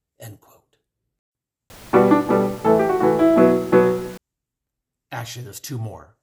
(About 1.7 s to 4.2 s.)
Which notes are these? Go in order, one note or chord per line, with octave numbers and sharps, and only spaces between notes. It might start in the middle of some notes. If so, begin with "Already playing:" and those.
B2 G3 B3 F#4
D4
B2 G3 B3 A4
A2 E3 A3 A4
G4
F#4
A2 E3 A3 F#4
E4
B2 F#3 B3
B2 F#3 B3